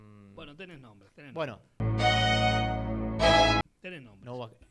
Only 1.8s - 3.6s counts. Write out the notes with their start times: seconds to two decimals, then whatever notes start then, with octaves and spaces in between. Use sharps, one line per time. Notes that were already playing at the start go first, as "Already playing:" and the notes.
Already playing: A1 A2 F#3
1.98 D#5 F#5
3.21 A1 G#2 E3 E5 G#5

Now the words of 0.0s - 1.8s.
Bueno, tenés nombres. Tenés Bueno.